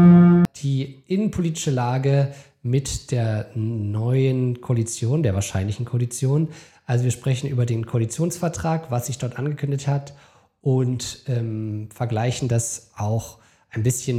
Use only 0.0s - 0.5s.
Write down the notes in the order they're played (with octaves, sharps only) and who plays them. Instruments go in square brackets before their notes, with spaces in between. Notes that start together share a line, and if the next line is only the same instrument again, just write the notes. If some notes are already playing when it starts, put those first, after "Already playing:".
Already playing: [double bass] F3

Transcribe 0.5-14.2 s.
die innenpolitische Lage mit der neuen Koalition, der wahrscheinlichen Koalition also wir sprechen über den Koalitionsvertrag, was sich dort angekündigt hat und ähm, vergleichen das auch ein bisschen